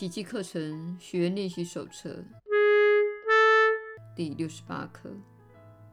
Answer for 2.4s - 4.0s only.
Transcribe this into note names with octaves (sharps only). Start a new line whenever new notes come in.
G#4
A4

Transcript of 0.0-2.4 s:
奇迹课程学员练习手册